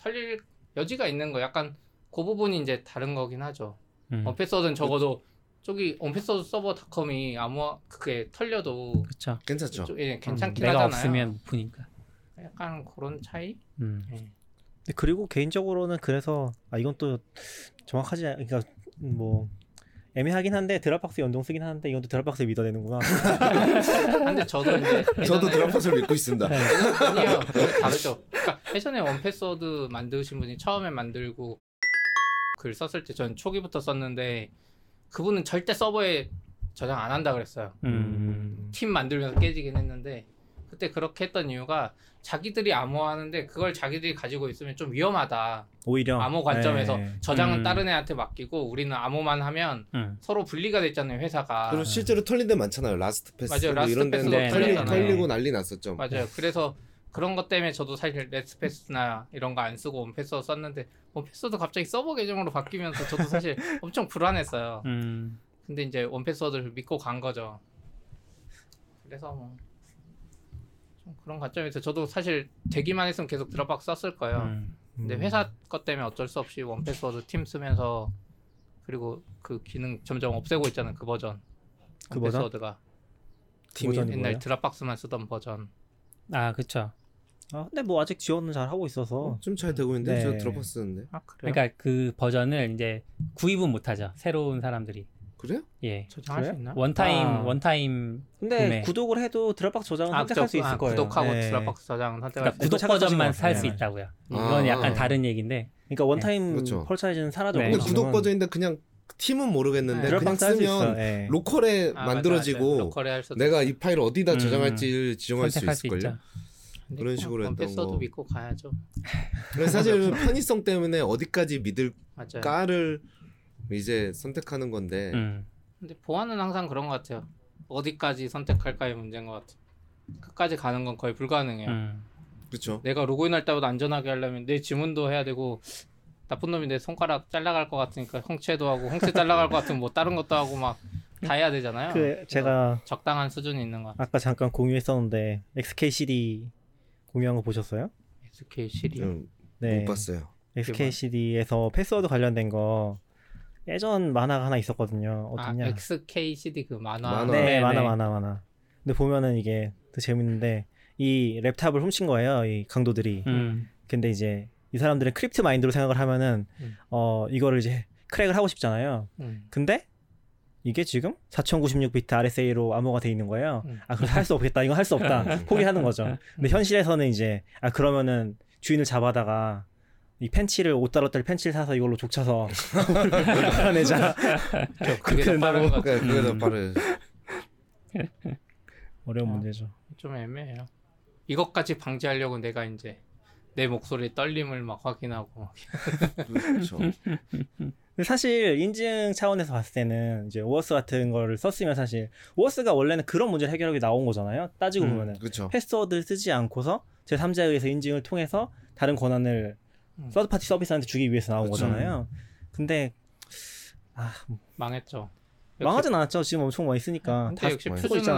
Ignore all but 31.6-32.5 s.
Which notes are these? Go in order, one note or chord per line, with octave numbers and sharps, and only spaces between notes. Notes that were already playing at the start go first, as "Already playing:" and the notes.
B6
G#6
A6
C#6